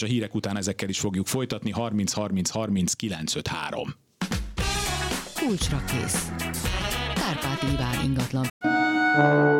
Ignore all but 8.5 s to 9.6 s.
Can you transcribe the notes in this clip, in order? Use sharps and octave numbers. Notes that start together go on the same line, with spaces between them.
D#4 F#5
D3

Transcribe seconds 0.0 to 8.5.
a hírek után ezekkel is fogjuk folytatni, 30 30 30 953. Kulcsra kész. Kárpát Iván ingatlan